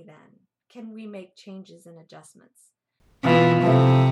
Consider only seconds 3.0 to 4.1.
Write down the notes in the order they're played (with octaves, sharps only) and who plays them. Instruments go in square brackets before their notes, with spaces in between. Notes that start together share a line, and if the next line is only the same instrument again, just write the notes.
[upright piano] B2 B3 F4 [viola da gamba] E3
[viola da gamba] C3 [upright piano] F3 A3 E4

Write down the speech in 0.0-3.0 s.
then can we make changes and adjustments.